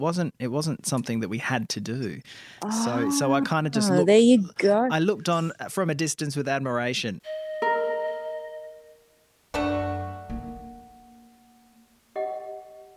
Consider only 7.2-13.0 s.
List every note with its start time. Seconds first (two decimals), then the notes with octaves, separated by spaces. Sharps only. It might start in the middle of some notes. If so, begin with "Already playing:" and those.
7.25 D#5
7.62 A#4
9.54 F#2 A3 D4 F#4
10.30 A#3
12.16 G4 D#5 F#5